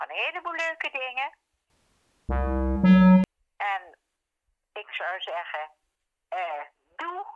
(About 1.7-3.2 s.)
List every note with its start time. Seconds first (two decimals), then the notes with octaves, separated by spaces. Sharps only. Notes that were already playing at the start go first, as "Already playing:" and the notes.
2.29 C2
2.84 F#3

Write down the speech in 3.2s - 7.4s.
En ik zou zeggen, eh, doe